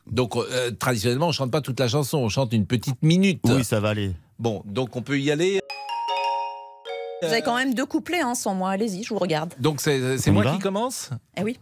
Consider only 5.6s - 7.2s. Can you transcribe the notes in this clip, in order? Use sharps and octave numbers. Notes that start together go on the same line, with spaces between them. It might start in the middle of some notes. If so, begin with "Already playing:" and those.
Already playing: G#4 C#5
G#5
A#5
G#4 C#5 F#5 A#5
G#5
A#5
A#4 C#5 F#5